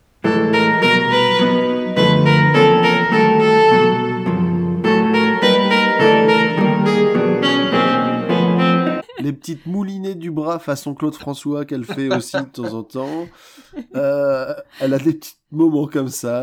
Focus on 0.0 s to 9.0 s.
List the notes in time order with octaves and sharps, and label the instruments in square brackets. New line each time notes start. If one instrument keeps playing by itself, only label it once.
[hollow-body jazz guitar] A2 E3 G#3 [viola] A4
[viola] A#4
[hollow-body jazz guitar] C2 B2 F#3 [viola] A#4
[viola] B4
[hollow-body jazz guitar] F#3 B3 D#4
[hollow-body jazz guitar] F#2 D3 F3 A3 [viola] B4
[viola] A#4
[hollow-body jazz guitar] E2 C3 F3 A#3 C#4 [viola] A4
[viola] A#4
[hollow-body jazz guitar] G2 D#3 F#3 A3 [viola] A4
[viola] A4
[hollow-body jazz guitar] C2 B2 F#3
F#2 C#3 F3
[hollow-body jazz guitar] A2 F#3 A3 C#4 F#4 [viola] A4
[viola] A#4
[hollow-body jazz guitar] G3 A#3 D#4 [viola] B4
[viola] A#4
[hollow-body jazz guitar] C#3 E3 A3 D4 [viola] A4
[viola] A#4
[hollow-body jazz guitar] D#3 G3 A#3
[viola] G#4
[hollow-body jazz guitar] E2 B2 F#3 B3 D4
[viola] C#4
[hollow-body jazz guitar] B2 F#3 A#3 D#4 G#4 [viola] C4
[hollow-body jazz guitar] F3 A3 C#4 [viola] B3
[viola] C4
[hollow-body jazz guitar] D#4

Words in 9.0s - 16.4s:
les petites moulinées du bras façon Claude François qu'elle fait aussi de temps en temps. Euh, elle a des petits moments comme ça.